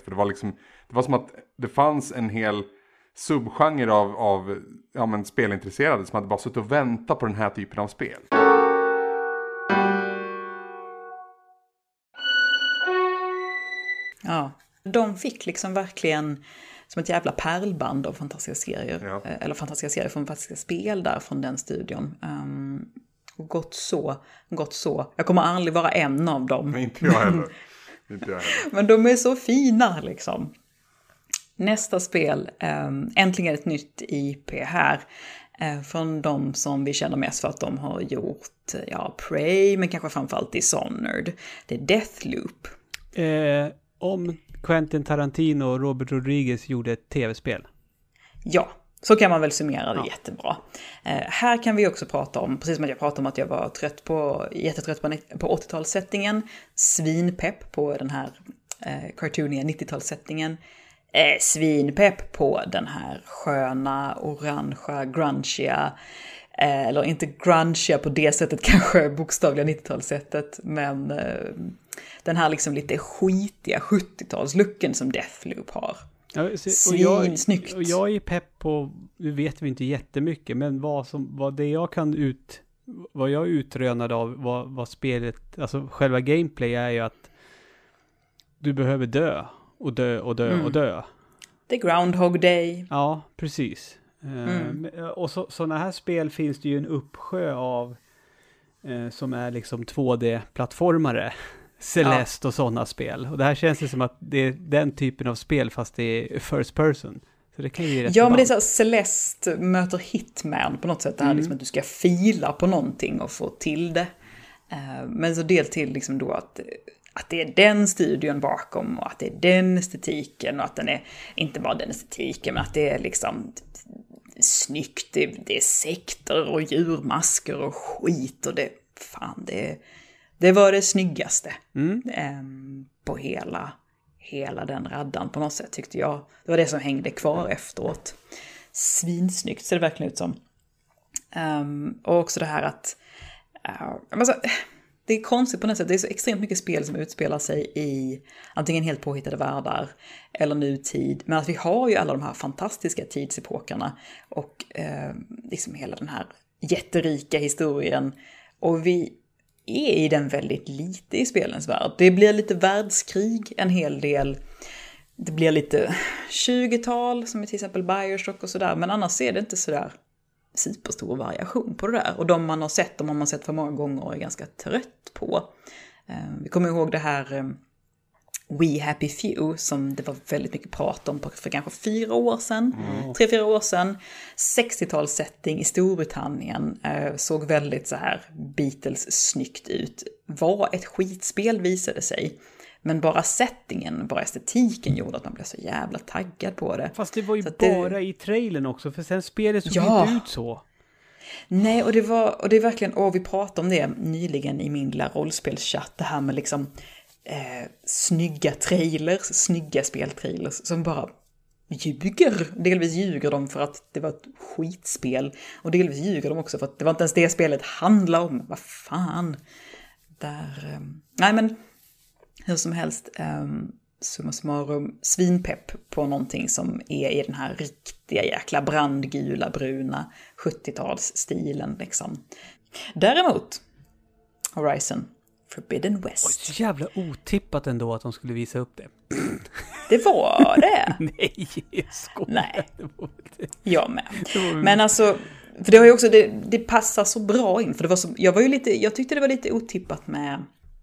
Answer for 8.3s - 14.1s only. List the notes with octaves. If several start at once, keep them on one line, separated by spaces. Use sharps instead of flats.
C#4 F#4 G4 A4 A#4
G3 F#4
F#6
F#4
B6